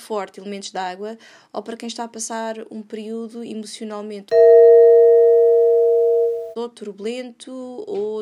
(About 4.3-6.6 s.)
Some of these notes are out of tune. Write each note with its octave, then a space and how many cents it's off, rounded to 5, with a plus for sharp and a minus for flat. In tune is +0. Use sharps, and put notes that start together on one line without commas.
A#4 +0 E5 +0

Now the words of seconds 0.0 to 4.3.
forte elementos de água, ou para quem está a passar um período emocionalmente